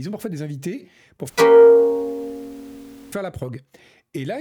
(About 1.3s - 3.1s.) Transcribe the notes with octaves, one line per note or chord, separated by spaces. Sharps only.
A#3 C#4 G4 A#4 B4